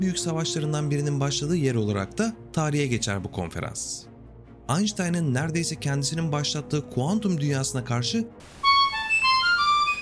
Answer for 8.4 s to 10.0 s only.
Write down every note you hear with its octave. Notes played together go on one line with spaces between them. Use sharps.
C#6
A5
E7
C6
F6
D6
D#7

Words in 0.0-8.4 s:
büyük savaşlarından birinin başladığı yer olarak da tarihe geçer bu konferans. Einstein'ın neredeyse kendisinin başlattığı kuantum dünyasına karşı